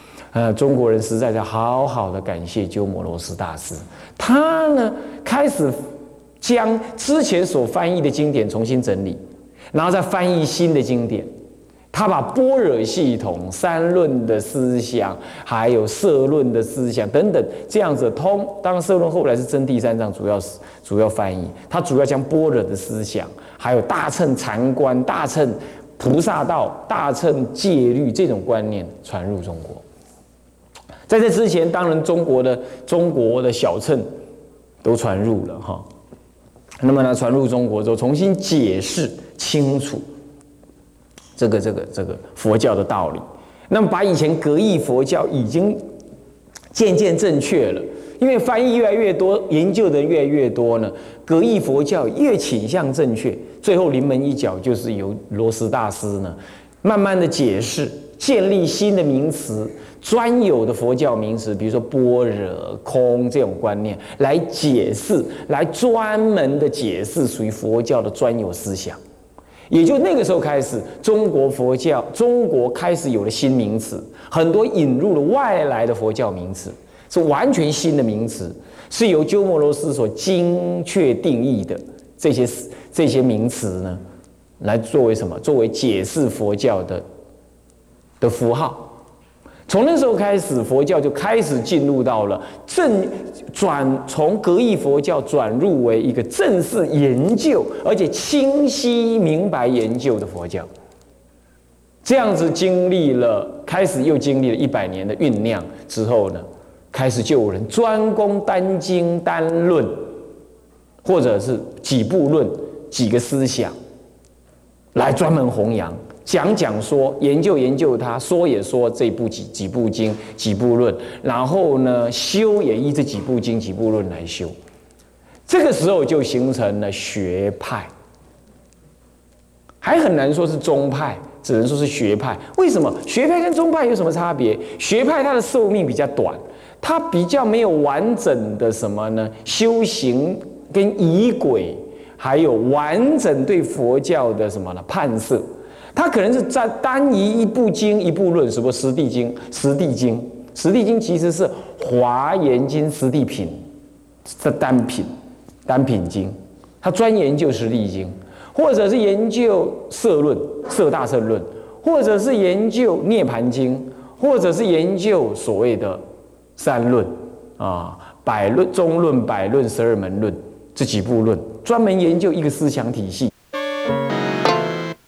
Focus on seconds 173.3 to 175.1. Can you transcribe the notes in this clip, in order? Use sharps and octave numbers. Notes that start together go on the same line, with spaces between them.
D4 C#5
C#3 A#3
B2 F#3 G#3 D#4 E4
E3 A3 F4 C5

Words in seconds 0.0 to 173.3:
呃，中国人实在是好好的感谢鸠摩罗什大师。他呢，开始将之前所翻译的经典重新整理，然后再翻译新的经典。他把般若系统、三论的思想，还有社论的思想等等，这样子通。当然，社论后来是真第三章，主要是主要翻译。他主要将般若的思想，还有大乘禅观、大乘菩萨道、大乘戒律这种观念传入中国。在这之前，当然中国的中国的小乘都传入了哈。那么呢，传入中国之后，重新解释清楚。这个这个这个佛教的道理，那么把以前格义佛教已经渐渐正确了，因为翻译越来越多，研究的越来越多呢，格义佛教越倾向正确。最后临门一脚就是由罗斯大师呢，慢慢的解释，建立新的名词，专有的佛教名词，比如说般若空这种观念，来解释，来专门的解释属于佛教的专有思想。也就那个时候开始，中国佛教中国开始有了新名词，很多引入了外来的佛教名词，是完全新的名词，是由鸠摩罗什所精确定义的这些这些名词呢，来作为什么？作为解释佛教的的符号。从那时候开始，佛教就开始进入到了正转从格义佛教转入为一个正式研究，而且清晰明白研究的佛教。这样子经历了，开始又经历了一百年的酝酿之后呢，开始就有人专攻单经单论，或者是几部论、几个思想，来专门弘扬。讲讲说，研究研究它，说也说这部几几部经几部论，然后呢修也依这几部经几部论来修，这个时候就形成了学派，还很难说是宗派，只能说是学派。为什么学派跟宗派有什么差别？学派它的寿命比较短，它比较没有完整的什么呢？修行跟仪轨，还有完整对佛教的什么呢判设。他可能是在单一一部经一部论，什么《十地经》《十地经》《十地经》其实是《华严经》《十地品》的单品单品经，他专研究《十地经》，或者是研究《色论》《色大色论》，或者是研究《涅盘经》，或者是研究所谓的三论啊，百论、中论、百论、十二门论这几部论，专门研究一个思想体系。